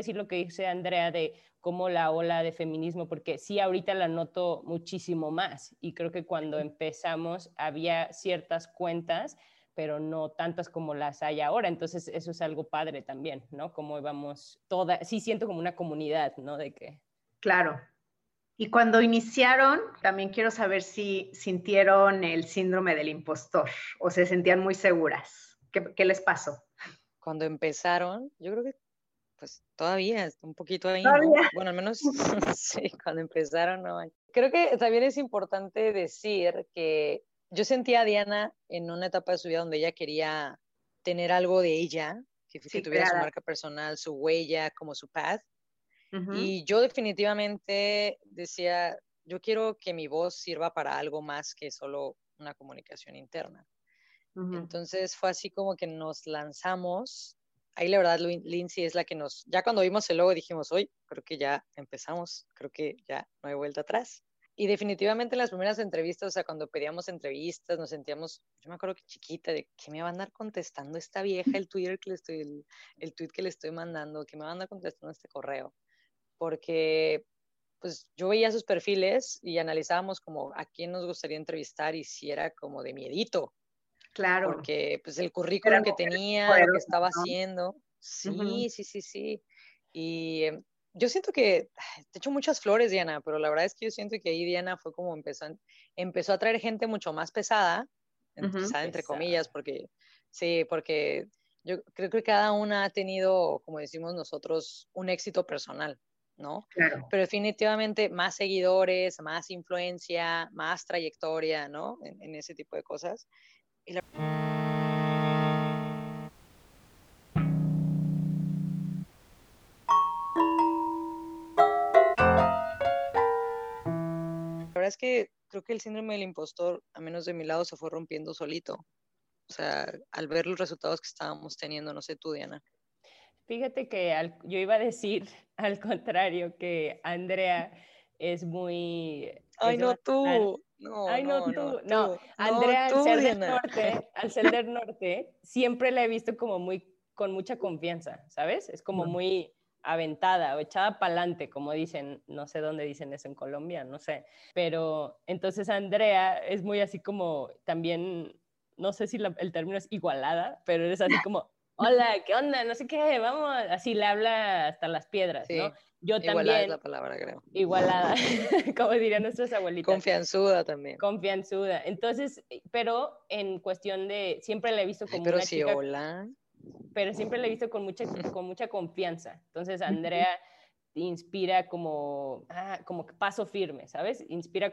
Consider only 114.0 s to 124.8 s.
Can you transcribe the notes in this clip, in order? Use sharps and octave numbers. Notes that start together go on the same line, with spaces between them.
D#3 A3
D#3 F#3 C#4
A#5 C#6
E4 D5 B5
A#5
G#4 D5 F5 G5 E6
F#4 G4 A#4 C5 E5 F5
F1 C5 F#5 D6 F#6 E7
E5 F5 A#5 D#6
C#5 F5
A#4 G5 A5 B5
E3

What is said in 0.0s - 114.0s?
decir lo que dice Andrea de cómo la ola de feminismo, porque sí ahorita la noto muchísimo más, y creo que cuando empezamos había ciertas cuentas, pero no tantas como las hay ahora, entonces eso es algo padre también, ¿no? Como íbamos toda, sí siento como una comunidad, ¿no? De que... Claro, y cuando iniciaron, también quiero saber si sintieron el síndrome del impostor o se sentían muy seguras. ¿Qué, les pasó? Cuando empezaron, yo creo que pues todavía un poquito ahí. Bueno, al menos sí, cuando empezaron no. Creo que también es importante decir que yo sentía a Diana en una etapa de su vida donde ella quería tener algo de ella, que, tuviera su marca personal, su huella, como su path. Y yo definitivamente decía, yo quiero que mi voz sirva para algo más que solo una comunicación interna. Entonces fue así como que nos lanzamos ahí la verdad Lindsay es la que nos, ya cuando vimos el logo dijimos, hoy creo que ya empezamos, creo que ya no hay vuelta atrás. Y definitivamente en las primeras entrevistas, o sea, cuando pedíamos entrevistas, nos sentíamos, yo me acuerdo que chiquita, de que me va a andar contestando esta vieja el Twitter que le estoy, el, el tweet que le estoy mandando, que me va a andar contestando este correo. Porque pues yo veía sus perfiles y analizábamos como a quién nos gustaría entrevistar y si era como de miedito. Claro. Porque pues el currículum que tenía, lo que estaba haciendo. Sí, sí, sí, sí. Y em, yo siento que te echo muchas flores, Diana, pero la verdad es que yo siento que ahí Diana fue como empezó, empezó a traer gente mucho más pesada, pesada entre comillas, porque sí, porque yo creo que cada una ha tenido, como decimos nosotros, un éxito personal. ¿No? Claro. Pero definitivamente más seguidores, más influencia, más trayectoria, ¿no? En, ese tipo de cosas. Y la